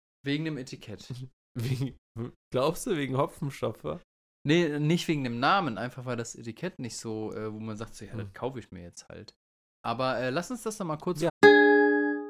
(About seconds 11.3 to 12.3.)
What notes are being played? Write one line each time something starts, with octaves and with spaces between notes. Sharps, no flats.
D4 G#4 G#6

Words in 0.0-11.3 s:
Wegen dem Etikett. Wegen, glaubst du, wegen Hopfenstopfer? Nee, nicht wegen dem Namen, einfach weil das Etikett nicht so, äh, wo man sagt, so, ja, das Hm. kaufe ich mir jetzt halt. Aber äh, lass uns das doch mal kurz Ja.